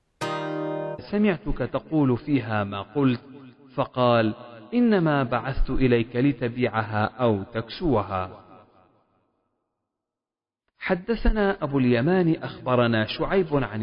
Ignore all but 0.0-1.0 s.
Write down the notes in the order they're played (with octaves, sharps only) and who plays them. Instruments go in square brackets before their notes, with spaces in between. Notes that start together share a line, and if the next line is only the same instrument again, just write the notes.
[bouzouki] D#3 G3 D#4 F4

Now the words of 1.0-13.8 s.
سمعتك تقول فيها ما قلت فقال إنما بعثت إليك لتبيعها أو تكسوها. حدثنا أبو اليمان أخبرنا شعيب عن